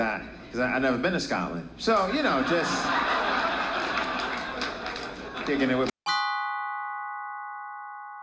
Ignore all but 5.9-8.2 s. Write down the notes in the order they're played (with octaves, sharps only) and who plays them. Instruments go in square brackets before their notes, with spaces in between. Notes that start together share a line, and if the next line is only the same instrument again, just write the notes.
[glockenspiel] G#5 C6 C#6 D#6 F#6 B6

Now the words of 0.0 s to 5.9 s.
yeah. I because I've never been to Scotland. So, you know, just digging it with